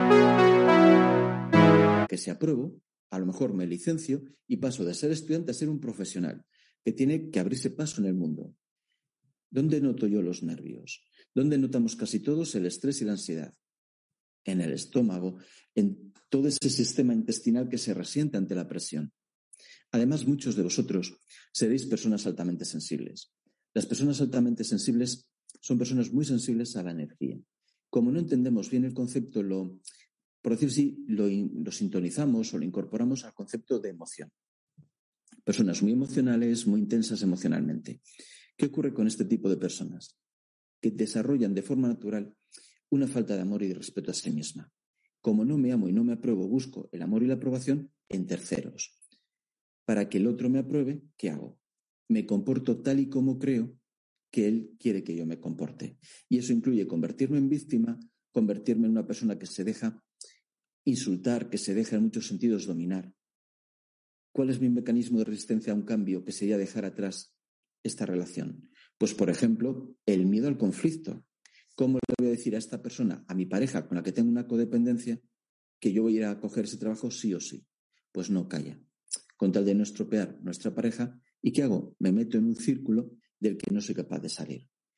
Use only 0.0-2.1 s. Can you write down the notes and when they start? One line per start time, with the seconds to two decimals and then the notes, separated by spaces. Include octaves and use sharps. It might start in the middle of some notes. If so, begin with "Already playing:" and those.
Already playing: B2 F#3
0.10 G#4
0.38 F#4
0.68 E4
1.52 G#2 E3 G#3 E4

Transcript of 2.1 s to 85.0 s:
Que si apruebo, a lo mejor me licencio y paso de ser estudiante a ser un profesional, que tiene que abrirse paso en el mundo. ¿Dónde noto yo los nervios? ¿Dónde notamos casi todos el estrés y la ansiedad? En el estómago, en todo ese sistema intestinal que se resiente ante la presión. Además, muchos de vosotros seréis personas altamente sensibles. Las personas altamente sensibles son personas muy sensibles a la energía. Como no entendemos bien el concepto, lo, por decir así, lo, lo sintonizamos o lo incorporamos al concepto de emoción. Personas muy emocionales, muy intensas emocionalmente. ¿Qué ocurre con este tipo de personas? Que desarrollan de forma natural una falta de amor y de respeto a sí misma. Como no me amo y no me apruebo, busco el amor y la aprobación en terceros. Para que el otro me apruebe, ¿qué hago? Me comporto tal y como creo que él quiere que yo me comporte. Y eso incluye convertirme en víctima, convertirme en una persona que se deja insultar, que se deja en muchos sentidos dominar. ¿Cuál es mi mecanismo de resistencia a un cambio que sería dejar atrás esta relación? Pues, por ejemplo, el miedo al conflicto. ¿Cómo le voy a decir a esta persona, a mi pareja con la que tengo una codependencia, que yo voy a ir a coger ese trabajo sí o sí? Pues no calla. Con tal de no estropear nuestra pareja, ¿y qué hago? Me meto en un círculo del que no soy capaz de salir.